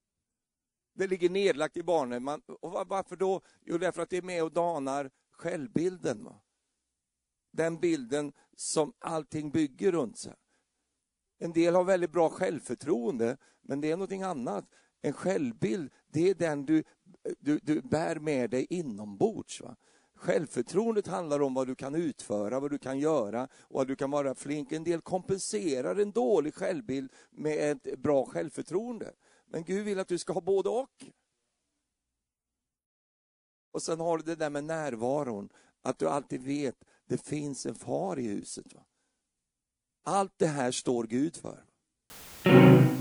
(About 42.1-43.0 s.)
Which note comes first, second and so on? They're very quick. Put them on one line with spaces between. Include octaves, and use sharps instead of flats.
F#3 B3 C3 D#3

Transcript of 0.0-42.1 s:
Det ligger nedlagt i barnen. Man, och varför då? Jo, därför att det är med och danar självbilden. Va? Den bilden som allting bygger runt sig. En del har väldigt bra självförtroende, men det är någonting annat. En självbild, det är den du, du, du bär med dig inombords. Va? Självförtroendet handlar om vad du kan utföra, vad du kan göra och att du kan vara flink. En del kompenserar en dålig självbild med ett bra självförtroende. Men Gud vill att du ska ha både och. Och sen har du det där med närvaron, att du alltid vet, det finns en far i huset. Va? Allt det här står Gud för.